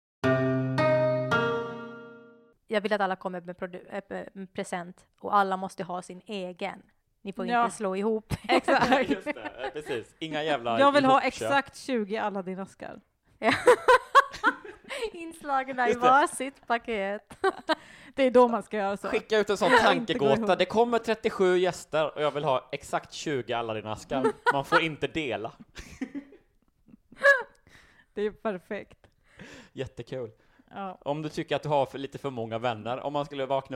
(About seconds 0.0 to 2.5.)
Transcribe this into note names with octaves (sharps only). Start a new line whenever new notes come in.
C3
D#4
A#3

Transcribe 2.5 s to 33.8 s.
jag vill att alla kommer med produ- äh, med present och alla måste ha sin egen. Ni får Ja. inte slå ihop. Exakt. Just det, eh, precis. Inga jävla Jag vill ha ihopköp. exakt 20 Aladdin-askar. Inslagna i Just det. varsitt paket. Det är då man ska göra så. Skicka ut en sån tankegåta. ihop. Det kommer 37 gäster och jag vill ha exakt 20 alla dina askar. Man får inte dela. Det är perfekt. Jättekul. Ja. Om du tycker att du har för lite för många vänner, om man skulle vakna